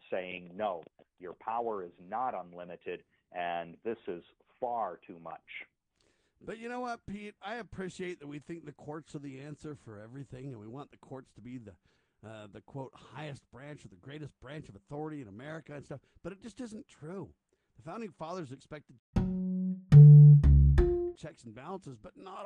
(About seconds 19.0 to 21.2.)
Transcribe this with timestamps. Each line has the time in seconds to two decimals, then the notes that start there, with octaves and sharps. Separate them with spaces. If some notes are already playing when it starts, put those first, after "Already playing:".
19.16 F#3
19.92 D3
20.43 C#2
20.78 F4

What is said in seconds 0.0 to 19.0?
saying, no, your power is not unlimited, and this is far too much. But you know what, Pete? I appreciate that we think the courts are the answer for everything, and we want the courts to be the uh, the quote highest branch or the greatest branch of authority in America and stuff. But it just isn't true. The founding fathers expected